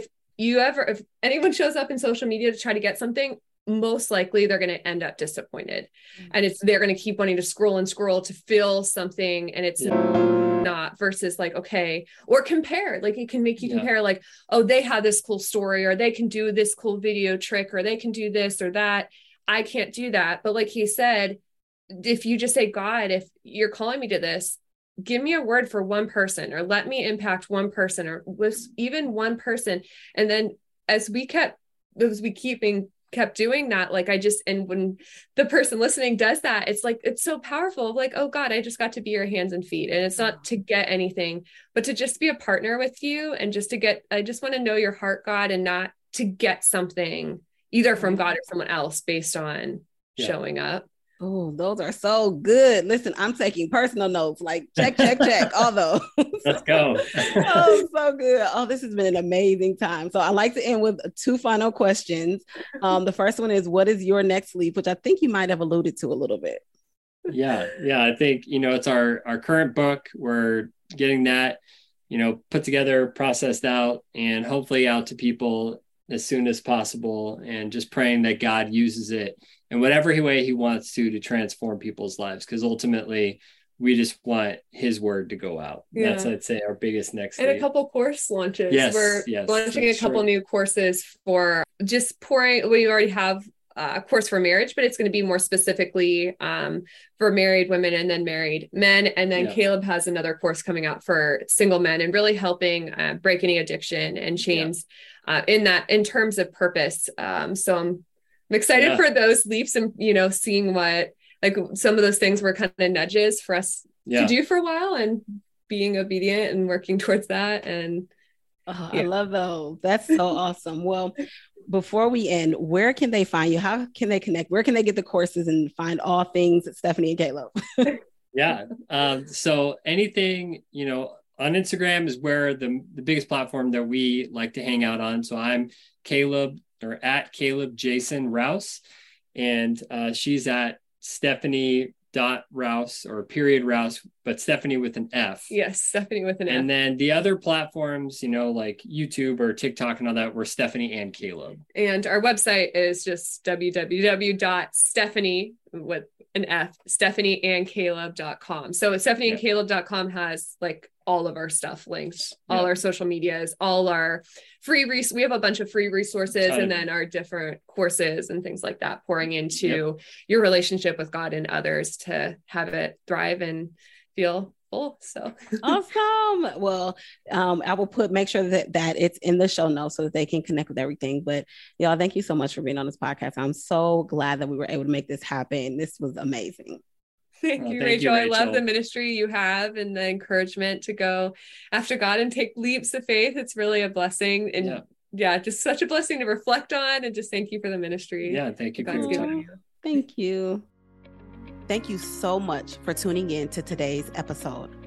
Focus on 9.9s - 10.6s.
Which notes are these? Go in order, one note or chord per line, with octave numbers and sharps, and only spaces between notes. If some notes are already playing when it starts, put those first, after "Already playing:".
Already playing: A#2 F#3 A3 C4 E4 F4
A#2 F4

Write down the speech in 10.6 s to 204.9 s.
not versus like okay or compare like it can make you yeah. compare like oh they have this cool story or they can do this cool video trick or they can do this or that i can't do that but like he said if you just say god if you're calling me to this give me a word for one person or let me impact one person or with even one person and then as we kept as we keeping kept doing that like i just and when the person listening does that it's like it's so powerful like oh god i just got to be your hands and feet. And it's not to get anything but to just be a partner with you and just to get i just want to know your heart god and not to get something either from god or someone else based on yeah. showing up Oh, those are so good. Listen, I'm taking personal notes like check, check, check, all those. Let's go. oh, so good. Oh, this has been an amazing time. So I like to end with two final questions. Um, the first one is what is your next leap, which I think you might have alluded to a little bit. Yeah, yeah. I think, you know, it's our our current book. We're getting that, you know, put together, processed out, and hopefully out to people as soon as possible and just praying that God uses it in whatever way he wants to to transform people's lives because ultimately we just want his word to go out. Yeah. That's I'd say our biggest next and a couple course launches. Yes, We're yes, launching a couple true. new courses for just pouring. We already have a course for marriage, but it's going to be more specifically um, for married women and then married men. And then yeah. Caleb has another course coming out for single men and really helping uh, break any addiction and chains yeah. uh, in that in terms of purpose. Um, so I'm I'm excited yeah. for those leaps and you know seeing what like some of those things were kind of nudges for us yeah. to do for a while and being obedient and working towards that and oh, yeah. I love those. That's so awesome. Well, before we end, where can they find you? How can they connect? Where can they get the courses and find all things Stefanie and Caleb? yeah. Um, so anything, you know, on Instagram is where the, the biggest platform that we like to hang out on. So I'm Caleb or at Caleb Jason Rouse, and uh, she's at Stefanie dot Rouse or period Rouse, but Stefanie with an F. Yes, Stefanie with an and F. And then the other platforms, you know, like YouTube or TikTok and all that, were Stefanie and Caleb. And our website is just www.stefanie with an F, Stefanie and Caleb.com. So Stefanie and Caleb.com has like all of our stuff linked, all our social medias, all our free res- we have a bunch of free resources and then our different courses and things like that pouring into yep. your relationship with God and others to have it thrive and feel full. So awesome. Well, um, I will put make sure that that it's in the show notes so that they can connect with everything. But y'all, thank you so much for being on this podcast. I'm so glad that we were able to make this happen. This was amazing. Thank, you, thank Rachel. you, Rachel. I love the ministry you have and the encouragement to go after God and take leaps of faith. It's really a blessing. And yeah, yeah just such a blessing to reflect on. And just thank you for the ministry. Yeah, thank you. God's given you. Thank you. Thank you so much for tuning in to today's episode.